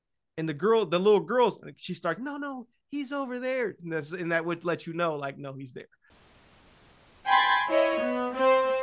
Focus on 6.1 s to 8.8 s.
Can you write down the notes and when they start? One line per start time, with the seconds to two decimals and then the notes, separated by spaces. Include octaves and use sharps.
7.26 G5 G#5 B5 C6 G#6 A6
7.69 E4 C#5 D#5
8.01 B3
8.34 C4 C5